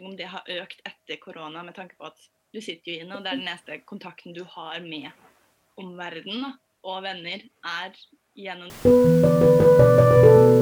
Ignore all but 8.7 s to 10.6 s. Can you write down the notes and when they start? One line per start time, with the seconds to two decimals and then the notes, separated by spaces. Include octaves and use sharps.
8.85 B3 B4
9.04 E3
9.23 D3 D5
9.41 D3 B4
9.60 A3 B4
9.79 B2 D5
9.98 B2 D5
10.11 B4
10.17 B2
10.23 A4
10.36 A3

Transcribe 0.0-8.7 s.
ting, om det har økt etter korona med tanke på at du sitter jo inne, og det er den eneste kontakten du har med omverdenen og venner, er gjennom